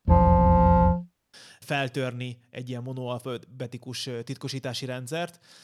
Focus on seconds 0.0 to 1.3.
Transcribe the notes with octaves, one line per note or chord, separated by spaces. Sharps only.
F1 B1 E2 F3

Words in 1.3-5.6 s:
feltörni egy ilyen monoalfabetikus titkosítási rendszert,